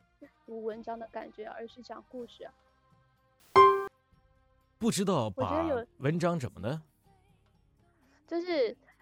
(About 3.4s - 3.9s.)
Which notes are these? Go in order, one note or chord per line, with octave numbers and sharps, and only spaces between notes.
G4 C6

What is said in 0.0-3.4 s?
不读文章的感觉，而是讲故事。